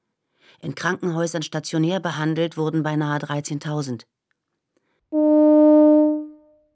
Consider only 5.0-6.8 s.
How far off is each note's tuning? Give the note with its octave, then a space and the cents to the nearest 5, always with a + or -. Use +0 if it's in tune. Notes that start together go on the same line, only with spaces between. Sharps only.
D#4 -45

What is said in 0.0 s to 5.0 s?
In Krankenhäusern stationär behandelt wurden beinahe 13.000.